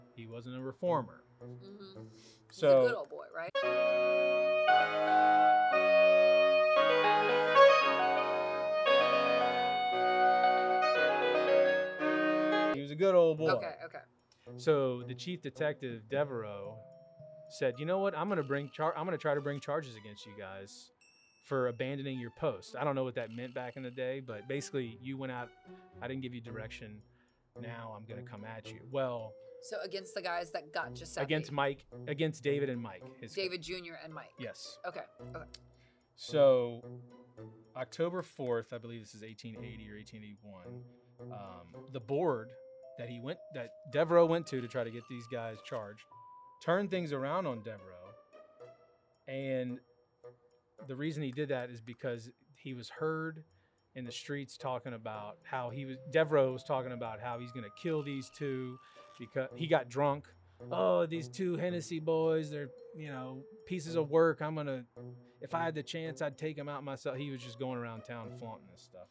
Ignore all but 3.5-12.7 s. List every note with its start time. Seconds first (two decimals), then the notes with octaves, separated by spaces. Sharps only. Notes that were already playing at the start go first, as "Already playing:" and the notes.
3.55 C#5
3.62 B2 F#3 C#4 D#5
4.67 G#2 D#3 G#3 F#5
4.80 D#5
5.06 F#5
5.71 F#2 F#3 C#4 D#5
6.76 D#3 G#3 D#4 C#5
6.89 B4
7.02 G#4
7.21 G#4
7.29 B4
7.48 B4
7.56 C#5
7.68 D#5
7.81 F#2 C#3 G#3 D#4 C#5
7.98 F#5
8.16 D#5
8.86 F#2 C#3 B3 C#5
8.99 D#5
9.12 D#5
9.26 D#5
9.39 F#5
9.91 B2 F#3 D#4
10.42 F#5
10.56 F#5
10.69 F#5
10.82 D#5
10.95 F#2 D#3 F#3 B4
11.08 G#4
11.22 B4
11.34 D#5
11.47 C#5
11.64 C#5
11.99 D#3 F#3 D#4
12.51 G#4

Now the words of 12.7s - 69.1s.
he was a good old boy. Okay, okay. So the chief detective Devereaux said, "You know what? I'm gonna bring char- I'm gonna try to bring charges against you guys for abandoning your post. I don't know what that meant back in the day, but basically you went out. I didn't give you direction. Now I'm gonna come at you. Well, So against the guys that got Giuseppe. against Mike, against David and Mike. His David Jr. and Mike. Yes. Okay. Okay. So, October 4th, I believe this is 1880 or 1881, um, the board that he went, that Devereaux went to to try to get these guys charged, turned things around on Devereaux. And the reason he did that is because he was heard in the streets talking about how he was, Devereaux was talking about how he's to kill these two because he got drunk. Oh, these two Hennessy boys, they're, you know, pieces of work. I'm to if I had the chance, I'd take him out myself. He was just going around town flaunting this stuff.